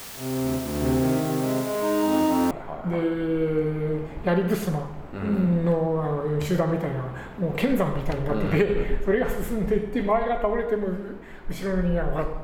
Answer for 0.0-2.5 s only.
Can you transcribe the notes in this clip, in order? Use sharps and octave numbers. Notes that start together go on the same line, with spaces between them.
C3
D2
D2
C3
D#3
C3
G#3
G#3
D#4
F2
F2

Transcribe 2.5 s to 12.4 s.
で槍ブスマうんのあの集団みたいなもう剣山みたいになってて、それが進ん。でいって前が倒れても後ろの人間がわっ